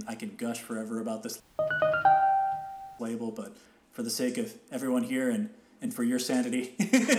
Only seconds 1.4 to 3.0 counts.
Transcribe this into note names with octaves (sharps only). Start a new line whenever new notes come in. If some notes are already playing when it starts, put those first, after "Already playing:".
D#5
F#6
D#5
F6
G5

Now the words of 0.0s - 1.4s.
I can gush forever about this